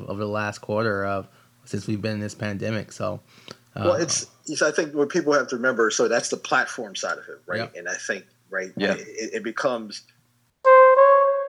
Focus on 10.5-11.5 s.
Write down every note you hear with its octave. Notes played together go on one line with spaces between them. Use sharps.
C5
C#5